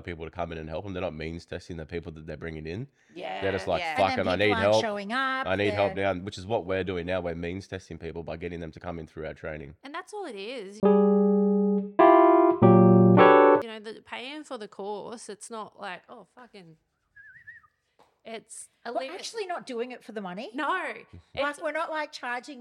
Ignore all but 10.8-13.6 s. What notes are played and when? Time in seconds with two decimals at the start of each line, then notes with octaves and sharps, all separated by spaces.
10.83 G3 G#4
11.99 E4 F4 G4
12.62 A#2 F#3 G4
13.17 D4 F#4 G4 A4 B4 C#5